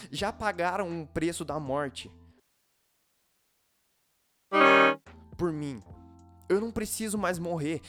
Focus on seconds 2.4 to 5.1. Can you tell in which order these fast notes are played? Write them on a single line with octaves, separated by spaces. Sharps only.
G3 D#4 C#4 D#3